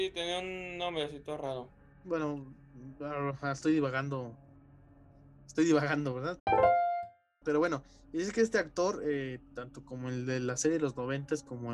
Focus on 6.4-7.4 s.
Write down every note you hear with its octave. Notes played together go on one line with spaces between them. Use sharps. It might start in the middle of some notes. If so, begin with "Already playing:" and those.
G5
A4
C5
F5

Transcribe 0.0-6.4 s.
Sí, tenía un nombrecito raro. Bueno, estoy divagando. Estoy divagando, ¿verdad?